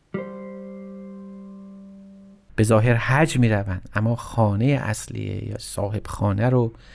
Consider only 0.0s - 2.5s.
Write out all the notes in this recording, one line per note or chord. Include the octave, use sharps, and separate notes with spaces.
G3 C5